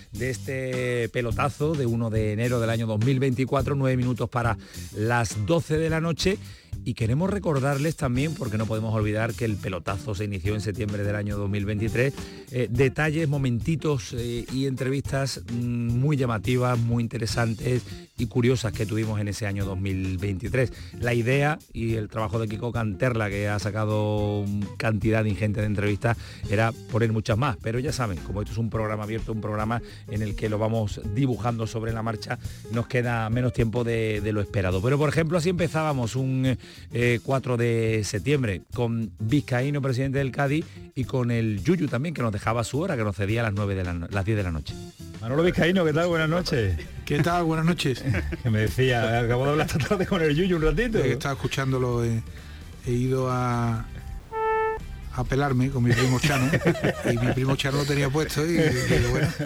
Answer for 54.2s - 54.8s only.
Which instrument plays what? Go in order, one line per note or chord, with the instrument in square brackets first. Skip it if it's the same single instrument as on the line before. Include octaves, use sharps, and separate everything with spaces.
[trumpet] A4